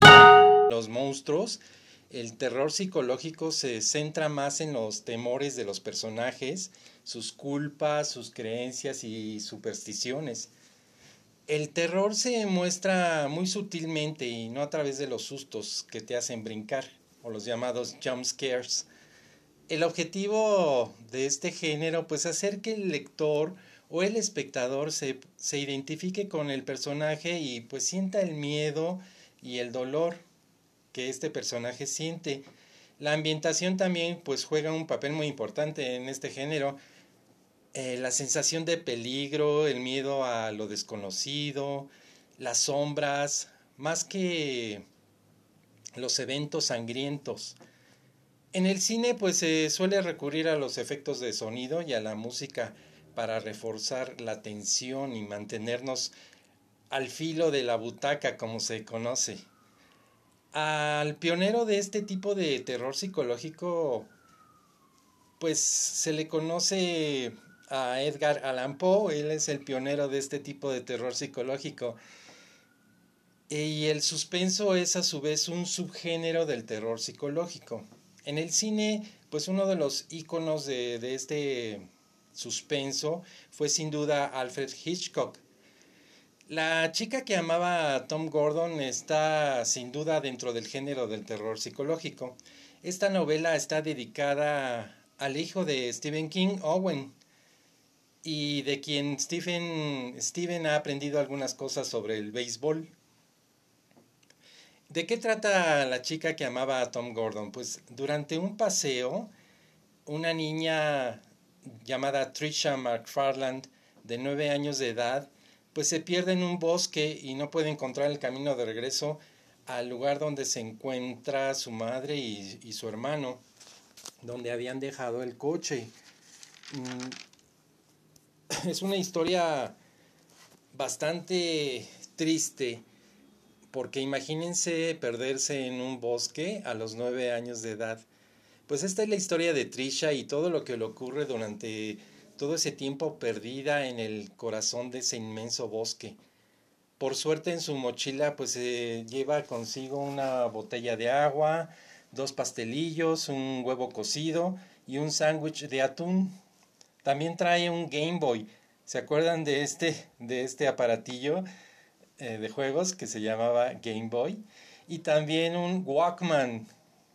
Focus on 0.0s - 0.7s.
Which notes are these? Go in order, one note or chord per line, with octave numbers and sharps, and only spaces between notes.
G#4 F#5 A#5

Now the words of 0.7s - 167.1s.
los monstruos, el terror psicológico se centra más en los temores de los personajes, sus culpas, sus creencias y supersticiones. El terror se muestra muy sutilmente y no a través de los sustos que te hacen brincar, o los llamados jump scares. El objetivo de este género pues es hacer que el lector o el espectador se, se identifique con el personaje y pues sienta el miedo y el dolor que este personaje siente. La ambientación también pues juega un papel muy importante en este género, eh, la sensación de peligro, el miedo a lo desconocido, las sombras, más que los eventos sangrientos. En el cine pues se suele recurrir a los efectos de sonido y a la música para reforzar la tensión y mantenernos al filo de la butaca como se conoce. Al pionero de este tipo de terror psicológico pues se le conoce a Edgar Allan Poe, él es el pionero de este tipo de terror psicológico. Y el suspenso es a su vez un subgénero del terror psicológico. En el cine, pues uno de los íconos de, de este suspenso fue sin duda Alfred Hitchcock. La chica que amaba a Tom Gordon está sin duda dentro del género del terror psicológico. Esta novela está dedicada al hijo de Stephen King, Owen, y de quien Stephen, Stephen ha aprendido algunas cosas sobre el béisbol. ¿De qué trata la chica que amaba a Tom Gordon? Pues durante un paseo, una niña llamada Trisha McFarland, de nueve años de edad, pues se pierde en un bosque y no puede encontrar el camino de regreso al lugar donde se encuentra su madre y, y su hermano, donde habían dejado el coche. Mm, es una historia bastante triste porque imagínense perderse en un bosque a los nueve años de edad. Pues esta es la historia de Trisha y todo lo que le ocurre durante todo ese tiempo perdida en el corazón de ese inmenso bosque. Por suerte en su mochila pues lleva consigo una botella de agua, dos pastelillos, un huevo cocido y un sándwich de atún. También trae un Game Boy. ¿Se acuerdan de este, de este aparatillo eh, de juegos que se llamaba Game Boy? Y también un Walkman.